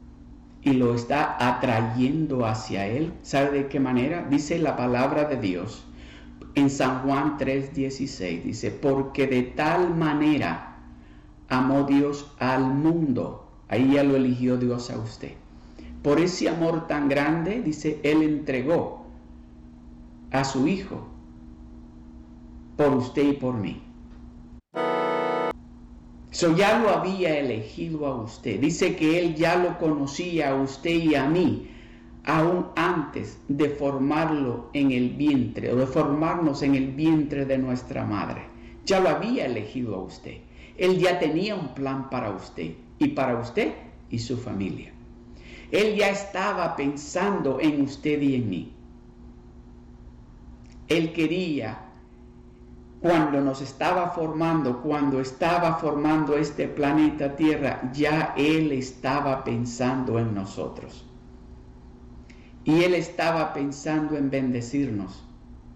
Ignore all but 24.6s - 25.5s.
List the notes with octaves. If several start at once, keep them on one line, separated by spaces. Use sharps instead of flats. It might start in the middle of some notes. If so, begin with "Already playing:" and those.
D#3 F#3 B3 E4 A4